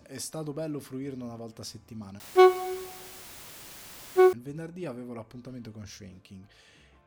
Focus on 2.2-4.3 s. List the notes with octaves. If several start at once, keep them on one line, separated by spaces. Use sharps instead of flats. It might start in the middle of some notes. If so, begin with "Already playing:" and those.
F#4
F#4